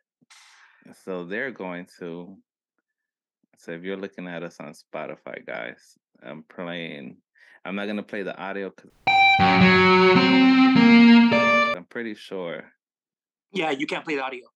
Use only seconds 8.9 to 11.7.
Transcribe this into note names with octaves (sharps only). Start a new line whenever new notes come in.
G5
F#2
F#3
C4
A#3
D5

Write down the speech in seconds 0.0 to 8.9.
So they're going to so if you're looking at us on Spotify, guys, I'm playing. I'm not gonna play the audio because